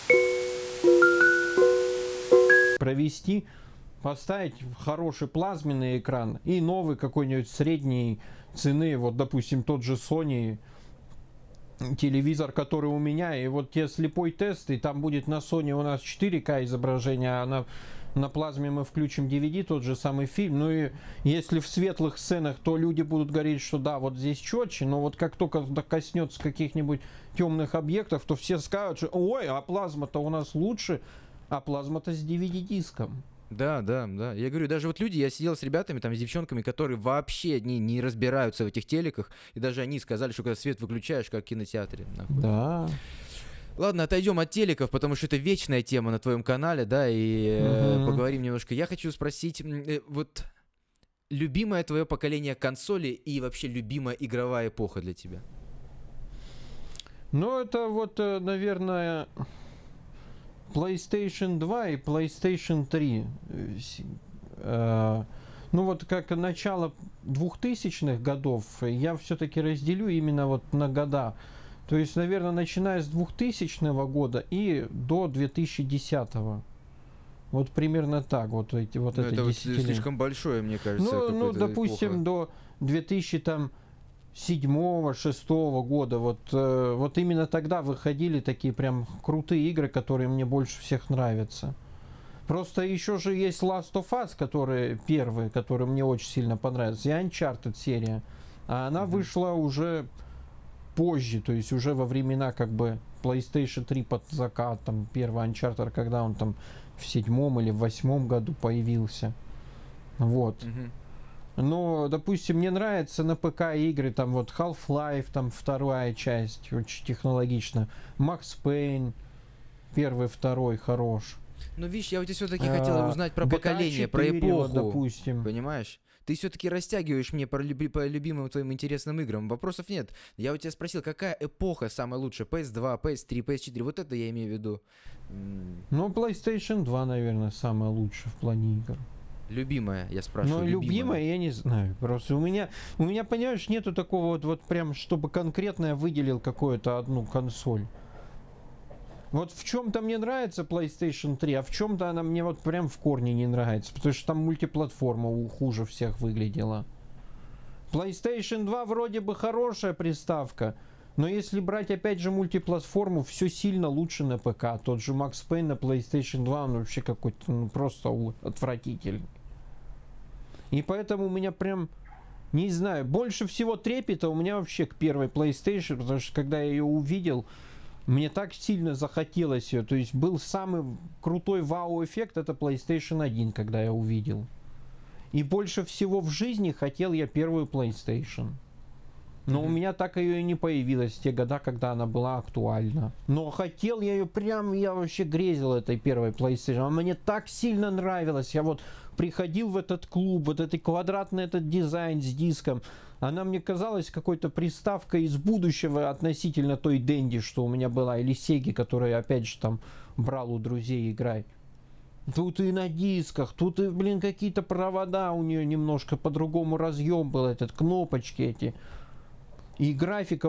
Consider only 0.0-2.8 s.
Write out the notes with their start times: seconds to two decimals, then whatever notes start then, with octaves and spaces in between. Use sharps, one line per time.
0.10 F#4 B4 C#7
0.84 F4 B4
1.02 F6
1.21 F#6
1.57 F#4 B4
2.31 F#4 B4
2.50 G#6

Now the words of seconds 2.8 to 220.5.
провести, поставить хороший плазменный экран и новый какой-нибудь средней цены, вот допустим тот же Sony телевизор, который у меня, и вот те слепой тест, и там будет на Sony у нас 4К изображение, а на, на плазме мы включим DVD, тот же самый фильм. Ну и если в светлых сценах, то люди будут говорить, что да, вот здесь четче, но вот как только коснется каких-нибудь темных объектов, то все скажут, что ой, а плазма-то у нас лучше, а плазма-то с DVD-диском. Да, да, да. Я говорю, даже вот люди, я сидел с ребятами, там, с девчонками, которые вообще не, не разбираются в этих телеках, и даже они сказали, что когда свет выключаешь, как в кинотеатре. Нахуй. Да. Ладно, отойдем от телеков, потому что это вечная тема на твоем канале, да, и угу. поговорим немножко. Я хочу спросить, э, вот любимое твое поколение консоли и вообще любимая игровая эпоха для тебя? Ну, это вот, э, наверное, PlayStation 2 и PlayStation 3. Э, ну вот как начало 2000-х годов я все-таки разделю именно вот на года. То есть, наверное, начиная с 2000 года и до 2010 вот примерно так, вот эти вот Но ну, это, это слишком большое, мне кажется. Ну, ну допустим, эпоха. до 2000 там седьмого, шестого года, вот, э, вот именно тогда выходили такие прям крутые игры, которые мне больше всех нравятся. Просто еще же есть Last of Us, который первый, который мне очень сильно понравился, и Uncharted серия. А она mm-hmm. вышла уже позже, то есть уже во времена как бы PlayStation 3 под закат, там первый Uncharted, когда он там в седьмом или в восьмом году появился. Вот. Mm-hmm. Но, допустим, мне нравятся на ПК игры, там вот Half-Life, там вторая часть, очень технологично. Max Payne, первый, второй, хорош. Ну, видишь, я у тебя все-таки а, хотел узнать про поколение, 4, про эпоху. допустим. Понимаешь? Ты все-таки растягиваешь мне по, люби, по любимым твоим интересным играм. Вопросов нет. Я у тебя спросил, какая эпоха самая лучшая? PS2, PS3, PS4. Вот это я имею в виду. Ну, PlayStation 2, наверное, самая лучшая в плане игр. Любимая, я спрашиваю. Ну, любимая, любимая, я не знаю. Просто у меня, у меня, понимаешь, нету такого вот, вот прям, чтобы конкретно я выделил какую-то одну консоль. Вот в чем-то мне нравится PlayStation 3, а в чем-то она мне вот прям в корне не нравится, потому что там мультиплатформа хуже всех выглядела. PlayStation 2 вроде бы хорошая приставка, но если брать опять же мультиплатформу, все сильно лучше на ПК. Тот же Max Payne на PlayStation 2, он вообще какой-то ну, просто отвратительный. И поэтому у меня прям, не знаю, больше всего трепета у меня вообще к первой PlayStation, потому что когда я ее увидел, мне так сильно захотелось ее. То есть был самый крутой вау-эффект, это PlayStation 1, когда я увидел. И больше всего в жизни хотел я первую PlayStation. Но mm-hmm. у меня так ее и не появилась в те года, когда она была актуальна. Но хотел я ее прям, я вообще грезил этой первой PlayStation. Она мне так сильно нравилась. Я вот приходил в этот клуб, вот этот квадратный этот дизайн с диском. Она мне казалась какой-то приставкой из будущего относительно той Дэнди, что у меня была, или Сеги, которую опять же там брал у друзей играть. Тут и на дисках, тут и, блин, какие-то провода у нее немножко по-другому разъем был, этот кнопочки эти. И графика